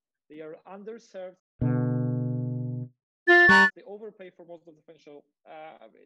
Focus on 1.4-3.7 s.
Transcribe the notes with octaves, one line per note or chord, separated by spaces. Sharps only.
B2 D3
F4 A6
G3 A#5 C#6 F#6